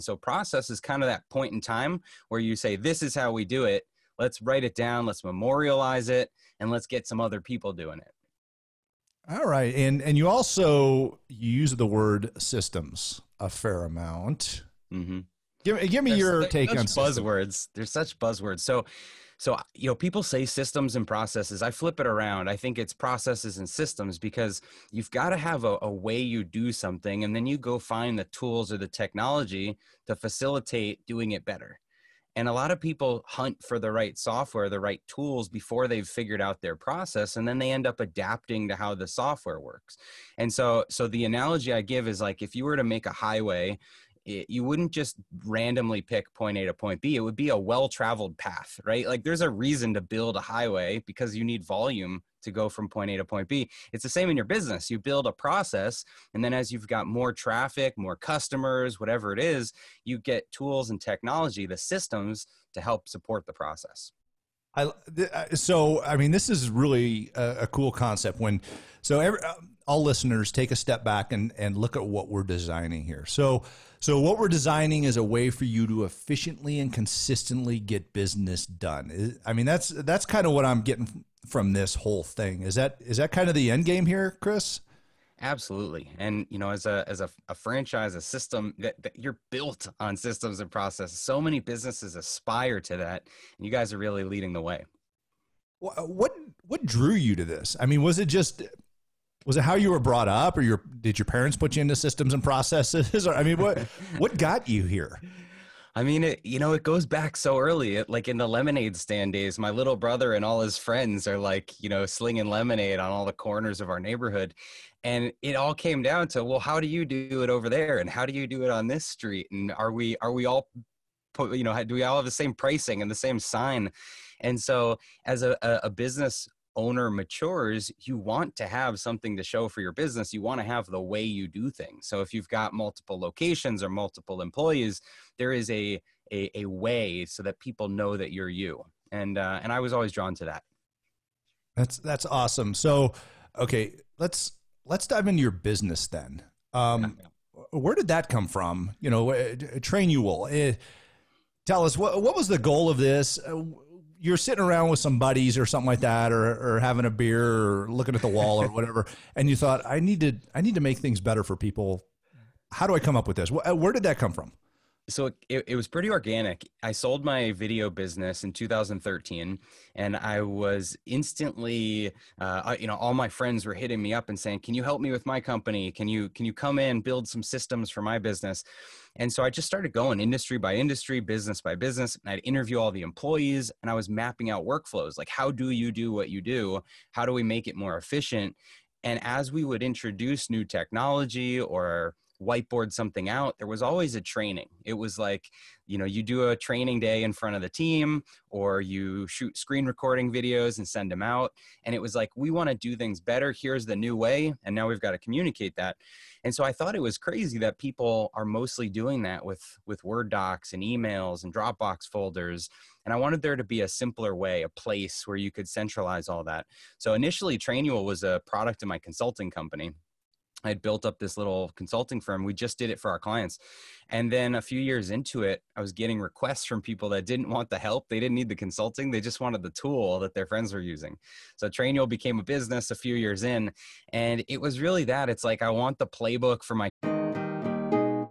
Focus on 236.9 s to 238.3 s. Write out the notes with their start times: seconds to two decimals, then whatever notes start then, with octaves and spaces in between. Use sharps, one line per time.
237.03 E2 D#3 G#3 B3 D#4
237.32 E2 D#3 G3
237.62 D#2 D#3 G3
237.92 B2 G#3 D#4 G#4